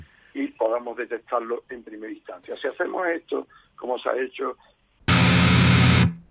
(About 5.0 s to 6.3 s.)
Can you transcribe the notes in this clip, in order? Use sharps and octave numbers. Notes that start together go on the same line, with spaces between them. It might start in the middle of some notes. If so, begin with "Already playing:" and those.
B1 F2